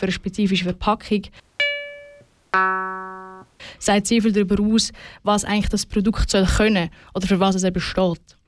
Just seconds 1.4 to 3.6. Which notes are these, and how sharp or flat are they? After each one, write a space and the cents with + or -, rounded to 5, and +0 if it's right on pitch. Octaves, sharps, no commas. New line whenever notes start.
D5 -35
F#3 +25